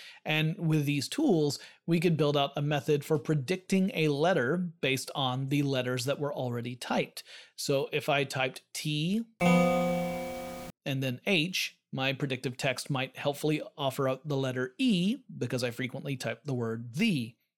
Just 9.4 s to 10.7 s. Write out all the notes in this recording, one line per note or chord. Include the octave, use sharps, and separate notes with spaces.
F3 B3